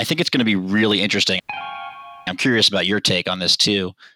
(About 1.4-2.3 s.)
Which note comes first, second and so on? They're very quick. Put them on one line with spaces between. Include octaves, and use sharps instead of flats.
G#5 G5 F5 C#6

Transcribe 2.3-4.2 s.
I'm curious about your take on this too.